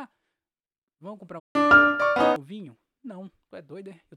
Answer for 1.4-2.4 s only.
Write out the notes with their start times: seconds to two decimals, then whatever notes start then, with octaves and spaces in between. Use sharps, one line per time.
1.55 D4
1.71 F6
2.00 D5 C#6
2.16 B3 C#4 D#4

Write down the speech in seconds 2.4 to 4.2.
um vinho? Não, tu é doido, é? Eu